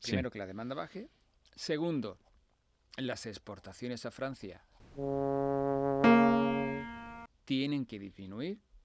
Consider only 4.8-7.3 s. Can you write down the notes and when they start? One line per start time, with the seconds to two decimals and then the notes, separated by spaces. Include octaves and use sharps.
4.97 C#3
6.04 A#3